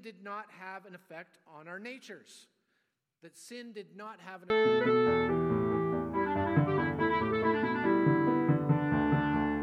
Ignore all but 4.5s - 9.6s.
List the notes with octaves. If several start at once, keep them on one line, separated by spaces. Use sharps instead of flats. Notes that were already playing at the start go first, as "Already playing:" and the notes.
Already playing: A3 A4
B2
B4
B2 A4
E2
E3 G4
A2
E3
E2
G3 E4
D4
G2 D4
E4
D3
G4
E2 E4
A3 E4
E4
A2 G4
A4
A3 E4
D4
B2 E4
D4
G3 E4
D3
B3
D3
D3 D4
D2
D3
D2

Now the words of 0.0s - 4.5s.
did not have an effect on our natures. That sin did not have an